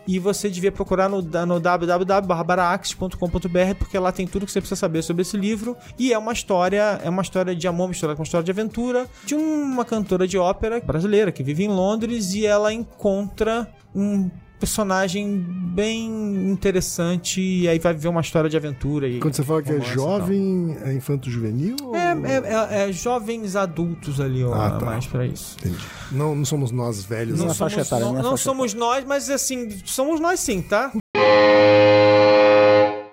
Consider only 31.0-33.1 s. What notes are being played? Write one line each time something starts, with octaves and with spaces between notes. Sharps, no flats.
G#4 C5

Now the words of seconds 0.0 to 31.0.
E você devia procurar no, no porque lá tem tudo que você precisa saber sobre esse livro. E é uma história, é uma história de amor misturada com uma história de aventura de uma cantora de ópera brasileira que vive em Londres e ela encontra um personagem bem interessante e aí vai viver uma história de aventura e Quando você fala que é jovem, é infanto juvenil? ou- É, é- é- é jovens adultos ali, ó, Ah, tá. mais pra isso. Entendi. Não, não somos nós velhos. Não né? é faixa etária, não, não somos nós, mas assim, somos nós sim, tá?